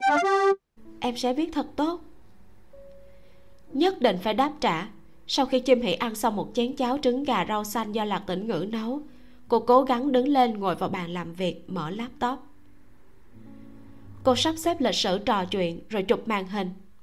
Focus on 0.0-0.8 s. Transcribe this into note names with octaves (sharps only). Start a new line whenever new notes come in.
G5
D4
F5
G4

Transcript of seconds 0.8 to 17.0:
em sẽ viết thật tốt. Nhất định phải đáp trả. Sau khi chim hỉ ăn xong một chén cháo trứng gà rau xanh do lạc tĩnh ngữ nấu cô cố gắng đứng lên ngồi vào bàn làm việc, mở laptop. Cô sắp xếp lịch sử trò chuyện rồi chụp màn hình,